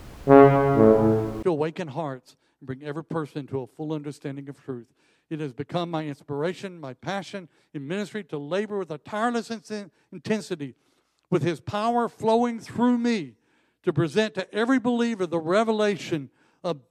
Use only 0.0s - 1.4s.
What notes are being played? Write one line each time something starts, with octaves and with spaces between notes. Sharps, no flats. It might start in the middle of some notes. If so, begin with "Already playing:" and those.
C#3
A2